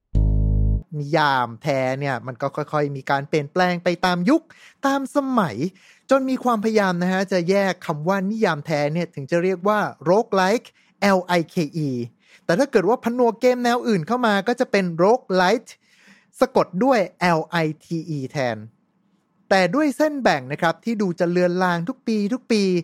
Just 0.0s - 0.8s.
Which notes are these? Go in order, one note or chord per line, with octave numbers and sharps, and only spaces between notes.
G#1